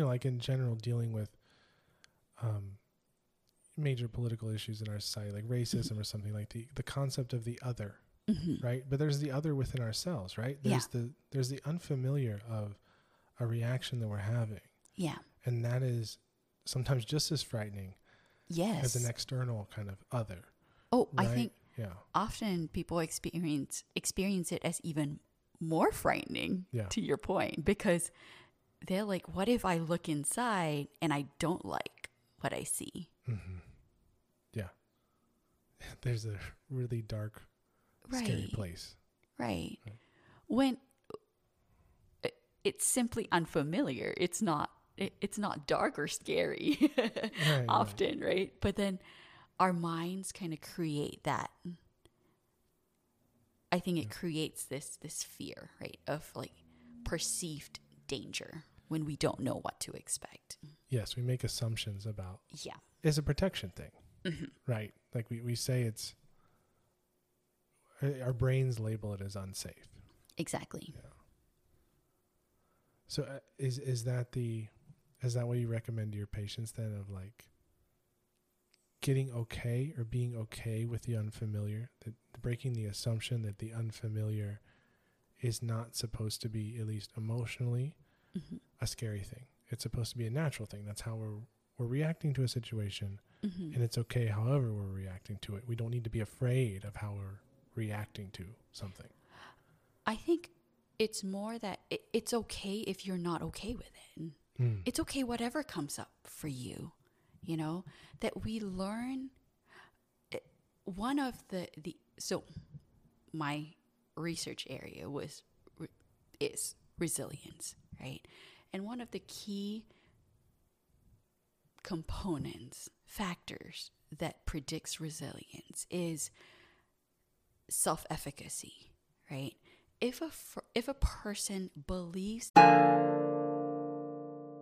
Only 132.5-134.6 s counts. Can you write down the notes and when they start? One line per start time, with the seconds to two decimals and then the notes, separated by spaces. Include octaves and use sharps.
132.56 D3 F3 A#3 D4 G#5